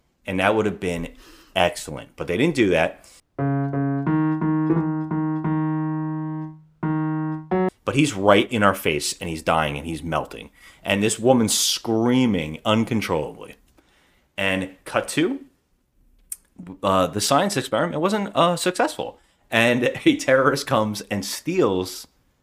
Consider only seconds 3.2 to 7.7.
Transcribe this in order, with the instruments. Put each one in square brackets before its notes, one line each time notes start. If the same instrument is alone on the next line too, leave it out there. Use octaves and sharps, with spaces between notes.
[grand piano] C#3
C#3
D#3
D#3
E3
D#3
D#3
D#3
D#3
F#3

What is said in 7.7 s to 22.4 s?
But he's right in our face, and he's dying, and he's melting, and this woman's screaming uncontrollably. And cut to uh, the science experiment wasn't uh, successful, and a terrorist comes and steals